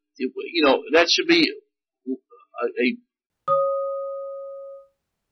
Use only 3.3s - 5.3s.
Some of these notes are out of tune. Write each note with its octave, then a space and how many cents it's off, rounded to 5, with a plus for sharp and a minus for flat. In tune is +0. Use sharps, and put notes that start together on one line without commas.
C#5 -15 D#6 +0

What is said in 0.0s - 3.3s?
you know, that should be a, a